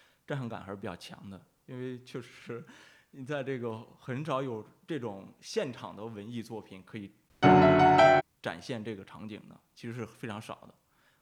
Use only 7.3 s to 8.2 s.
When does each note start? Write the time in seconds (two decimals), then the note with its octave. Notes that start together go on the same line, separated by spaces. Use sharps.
7.43 F#1 F#2 D3 F#3 F#5
7.62 E5
7.79 F#5
7.98 E5 G5